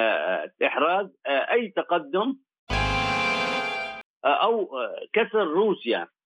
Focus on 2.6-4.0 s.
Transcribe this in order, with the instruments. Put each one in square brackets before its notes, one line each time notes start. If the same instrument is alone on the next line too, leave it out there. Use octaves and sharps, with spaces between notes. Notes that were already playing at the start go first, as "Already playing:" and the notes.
[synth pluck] G#1 G#5 [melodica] A3 G#4 [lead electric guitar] B3 C4 [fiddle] F5 G5